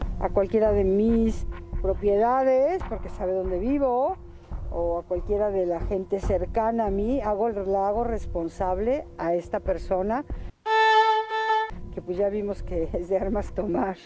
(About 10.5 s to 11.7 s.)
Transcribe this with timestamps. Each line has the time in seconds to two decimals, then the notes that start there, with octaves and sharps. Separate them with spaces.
10.68 A4
11.31 A4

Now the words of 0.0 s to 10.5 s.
a cualquiera de mis propiedades, porque sabe dónde vivo, o a cualquiera de la gente cercana a mí, hago, la hago responsable a esta persona